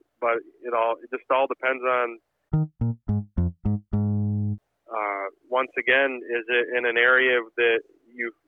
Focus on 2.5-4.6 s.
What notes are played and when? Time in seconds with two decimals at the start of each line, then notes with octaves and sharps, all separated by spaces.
2.53 D#3
2.81 A#2
3.09 G#2
3.38 F2
3.65 G#2
3.93 G#2